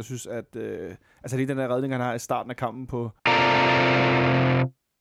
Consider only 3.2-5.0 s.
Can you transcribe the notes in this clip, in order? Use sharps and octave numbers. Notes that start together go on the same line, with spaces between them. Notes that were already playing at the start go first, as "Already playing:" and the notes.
C3 F4 A4 A#4 D5 A#5